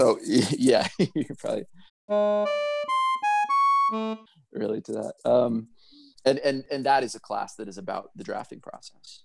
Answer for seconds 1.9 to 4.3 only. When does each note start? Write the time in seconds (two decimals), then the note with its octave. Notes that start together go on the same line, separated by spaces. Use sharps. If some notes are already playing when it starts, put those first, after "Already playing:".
2.10 G#3
2.45 D5
2.89 C6
3.23 G#5
3.49 C#6
3.92 A3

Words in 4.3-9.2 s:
relate to that. Um, and, and, and that is a class that is about the drafting process.